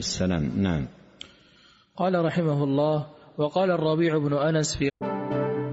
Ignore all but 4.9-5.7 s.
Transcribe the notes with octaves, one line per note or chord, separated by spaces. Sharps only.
C3 G3 D4 A4
C3 G3 D4 A4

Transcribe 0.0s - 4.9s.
السلام. نعم. قال رحمه الله وقال الربيع بن أنس في